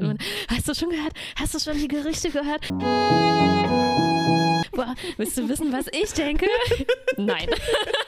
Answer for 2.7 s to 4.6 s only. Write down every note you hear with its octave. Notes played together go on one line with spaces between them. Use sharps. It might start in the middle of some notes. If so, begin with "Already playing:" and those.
Already playing: F#2
B3 G#4
E3
F#2
B3 G#5
E3
E3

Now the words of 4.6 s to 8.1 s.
Boah, willst du wissen, was ich denke? Nein.